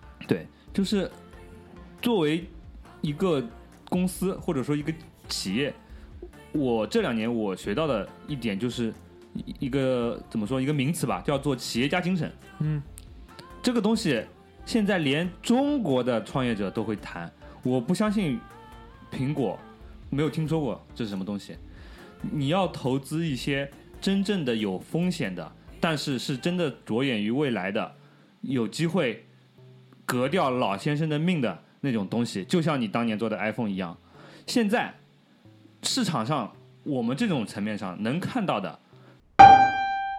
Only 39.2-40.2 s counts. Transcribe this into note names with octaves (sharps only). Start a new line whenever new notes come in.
G5